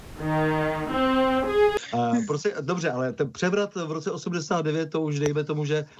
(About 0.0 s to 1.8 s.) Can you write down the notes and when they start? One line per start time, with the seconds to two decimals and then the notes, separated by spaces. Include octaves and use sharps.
0.19 D#3
0.90 C4
1.45 G#4